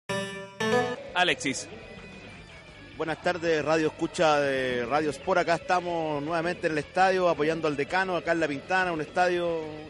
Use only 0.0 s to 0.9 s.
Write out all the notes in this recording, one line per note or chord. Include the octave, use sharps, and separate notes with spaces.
G3
A3
B3